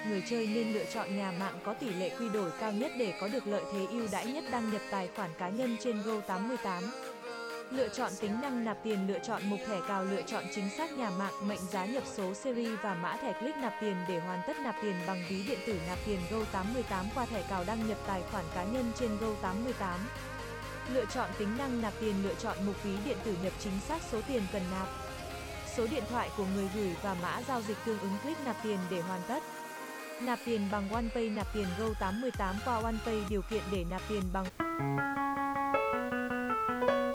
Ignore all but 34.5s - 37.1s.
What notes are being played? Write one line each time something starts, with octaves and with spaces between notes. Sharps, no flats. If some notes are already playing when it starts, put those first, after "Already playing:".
E4
C#3
C#4
C#4
C#4
C#4
A4 C#5
B3
B3
B3
A4
B3
B4
B3 C#5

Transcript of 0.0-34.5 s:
người chơi nên lựa chọn nhà mạng có tỷ lệ quy đổi cao nhất để có được lợi thế ưu đãi nhất đăng nhập tài khoản cá nhân trên Go88. Lựa chọn tính năng nạp tiền, lựa chọn mục thẻ cào, lựa chọn chính xác nhà mạng, mệnh giá nhập số series và mã thẻ click nạp tiền để hoàn tất nạp tiền bằng ví điện tử nạp tiền Go88 qua thẻ cào đăng nhập tài khoản cá nhân trên Go88. Lựa chọn tính năng nạp tiền, lựa chọn mục ví điện tử nhập chính xác số tiền cần nạp. Số điện thoại của người gửi và mã giao dịch tương ứng click nạp tiền để hoàn tất. Nạp tiền bằng OnePay Nạp tiền Go88 qua OnePay Điều kiện để nạp tiền bằng